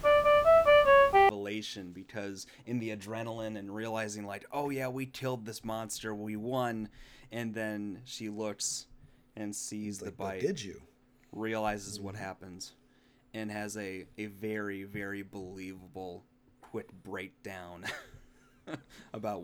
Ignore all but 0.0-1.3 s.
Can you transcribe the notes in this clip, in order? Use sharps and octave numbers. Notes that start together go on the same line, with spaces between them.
D5
D5
E5
D5
C#5
G4